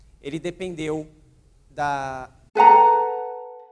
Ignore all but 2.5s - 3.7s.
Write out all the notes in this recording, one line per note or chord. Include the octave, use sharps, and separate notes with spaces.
A4 B4 F#5 A#5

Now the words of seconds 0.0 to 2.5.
Ele dependeu da,